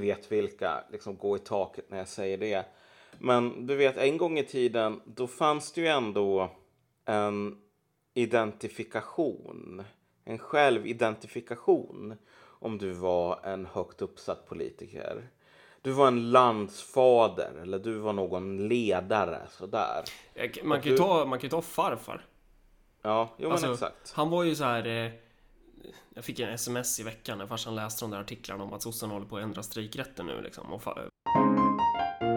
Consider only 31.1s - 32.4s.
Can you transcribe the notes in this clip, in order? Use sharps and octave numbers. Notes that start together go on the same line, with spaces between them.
A#5
C#3 G#3 C4 D#4 C6
C6
A#5
F5
G5
A#2 F5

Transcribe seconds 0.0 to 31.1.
vet vilka, liksom gå i taket när jag säger det. Men du vet, en gång i tiden, då fanns det ju ändå en identifikation, en självidentifikation om du var en högt uppsatt politiker. Du var en landsfader eller du var någon ledare sådär. Man kan ju ta, man kan ta farfar. Ja, jo men Alltså, exakt. Han var ju så här. Eh, jag fick en sms i veckan när farsan läste de där artiklarna om att sossarna håller på att ändra strejkrätten nu liksom. Och fa-